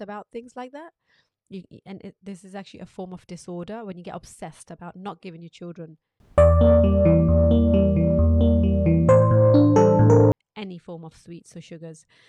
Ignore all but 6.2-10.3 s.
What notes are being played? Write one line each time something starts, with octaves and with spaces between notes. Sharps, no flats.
E2 D5
A#3
G3
E3
E2
A#3
G3
E3
E2
A#3
G3
E3
A2 C5
A2
D4
G3 A4
A2
A#4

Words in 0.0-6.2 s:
about things like that you, and it, this is actually a form of disorder when you get obsessed about not giving your children